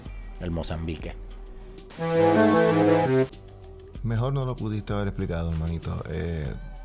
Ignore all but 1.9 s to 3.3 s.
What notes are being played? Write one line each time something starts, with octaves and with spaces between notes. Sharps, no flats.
E3
G#2
A3
E3
G#2
E3
C3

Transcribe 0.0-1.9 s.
el Mozambique.